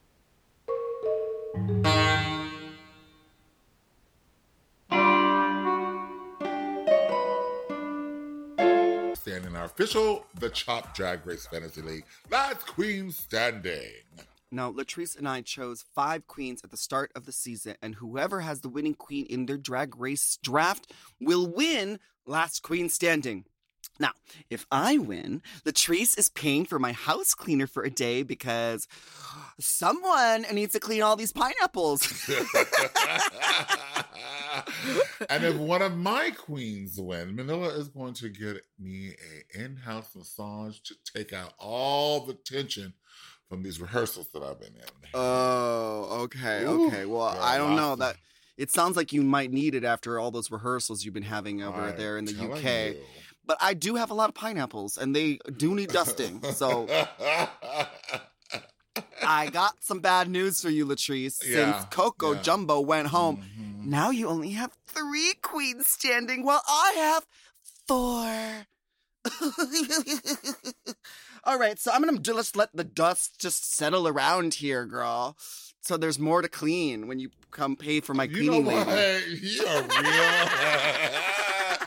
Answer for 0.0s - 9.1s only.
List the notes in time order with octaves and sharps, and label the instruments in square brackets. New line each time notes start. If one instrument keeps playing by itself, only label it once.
[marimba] A#4 C5 C#6
A4 D#5
E2 G#2 F#3
G#4
[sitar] D#3
[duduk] G3 [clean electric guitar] D4 F4
[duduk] F#4
[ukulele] D4 G4
C#5 D#5
B4 B5
D4
F4 A4 C#5 F5